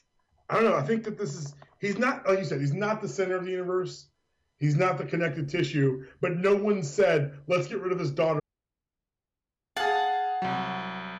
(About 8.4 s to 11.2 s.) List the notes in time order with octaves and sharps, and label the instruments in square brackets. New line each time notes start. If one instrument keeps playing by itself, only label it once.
[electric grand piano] G#4 F5 [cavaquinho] F#5 A5
[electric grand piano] C2 F#3